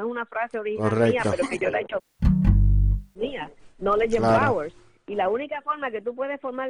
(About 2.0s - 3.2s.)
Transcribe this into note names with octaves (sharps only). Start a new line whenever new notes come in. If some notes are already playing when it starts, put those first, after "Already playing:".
D#3 F#3
G1 E4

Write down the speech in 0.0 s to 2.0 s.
es una frase original Correcto. mía, pero que yo la he hecho